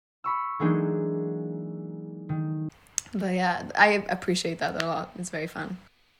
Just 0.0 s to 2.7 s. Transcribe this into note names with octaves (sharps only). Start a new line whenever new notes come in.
B5 C#6 E6
E3 F#3 G#3 A#3 D4 D#4
D#3